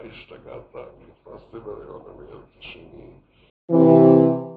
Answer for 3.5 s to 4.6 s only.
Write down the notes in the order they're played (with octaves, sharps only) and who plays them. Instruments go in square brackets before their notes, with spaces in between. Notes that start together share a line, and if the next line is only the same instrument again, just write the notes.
[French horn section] C3 E3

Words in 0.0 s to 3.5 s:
השתגעת? נכנסתי בהריון עם הילד השני,